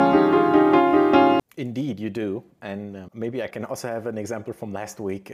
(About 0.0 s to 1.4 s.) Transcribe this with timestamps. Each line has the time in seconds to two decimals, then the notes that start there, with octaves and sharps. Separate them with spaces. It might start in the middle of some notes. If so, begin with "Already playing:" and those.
Already playing: F3 G#3 C#4 F4
0.13 D#4 G4
0.32 F4 G#4
0.54 D#4 G4
0.73 C#4 F4
0.93 D#4 G4
1.13 C#4 F4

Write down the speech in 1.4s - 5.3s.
Indeed, you do. And uh, maybe I can also have an example from last week.